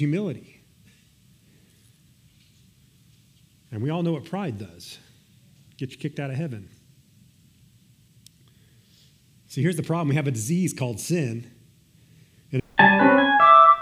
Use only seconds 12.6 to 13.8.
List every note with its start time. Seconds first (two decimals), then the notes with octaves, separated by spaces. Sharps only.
12.79 G3 G#5 A5
12.99 C4 C#4 B4
13.18 G#5
13.40 E5 D6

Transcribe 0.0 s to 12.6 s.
humility. And we all know what pride does get you kicked out of heaven. See, here's the problem we have a disease called sin. It